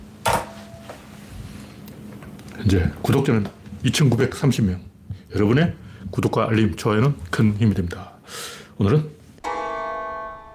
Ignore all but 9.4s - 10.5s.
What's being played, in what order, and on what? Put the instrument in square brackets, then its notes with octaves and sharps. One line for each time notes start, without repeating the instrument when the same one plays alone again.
[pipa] C#3 E3 A3 A#3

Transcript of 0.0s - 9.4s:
현재 구독자는 2,930명. 여러분의 구독과 알림, 좋아요는 큰 힘이 됩니다. 오늘은